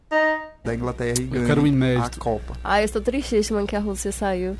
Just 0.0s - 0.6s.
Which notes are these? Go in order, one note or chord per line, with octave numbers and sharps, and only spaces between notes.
D#4